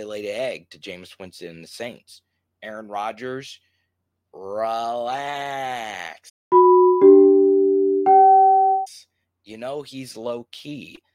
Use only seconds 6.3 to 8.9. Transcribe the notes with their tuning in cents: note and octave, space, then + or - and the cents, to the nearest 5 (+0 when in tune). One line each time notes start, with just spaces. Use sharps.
F#4 -25 B5 +0
D4 +0 G4 -15
G4 +0 G5 -40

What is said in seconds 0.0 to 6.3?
laid an egg to Jameis Winston and the Saints. Aaron Rodgers, relax.